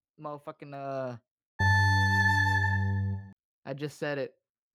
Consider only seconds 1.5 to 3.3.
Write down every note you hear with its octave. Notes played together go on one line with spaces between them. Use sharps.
G2 A5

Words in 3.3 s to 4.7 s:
I just said it.